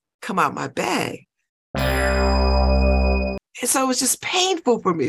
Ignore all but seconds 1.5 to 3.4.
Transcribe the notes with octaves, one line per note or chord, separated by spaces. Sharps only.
C2 G3 D#7